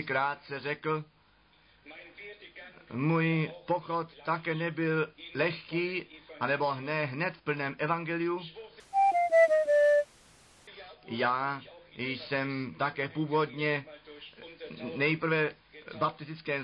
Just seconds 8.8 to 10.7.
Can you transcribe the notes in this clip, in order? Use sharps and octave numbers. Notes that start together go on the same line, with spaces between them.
G5
F5
E5
D#5
D5